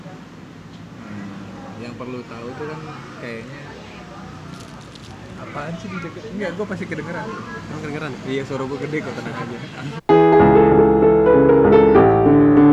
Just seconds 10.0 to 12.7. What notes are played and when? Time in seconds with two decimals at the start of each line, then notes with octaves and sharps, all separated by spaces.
10.09 E3 G#4
10.32 G#4
10.40 C#2
10.55 A4
10.71 C#2
10.79 A4
11.02 E3 A4
11.26 B4
11.33 C#3
11.49 A#4
11.64 C#2
11.72 A4
11.95 A1 G4
12.26 D3
12.57 D3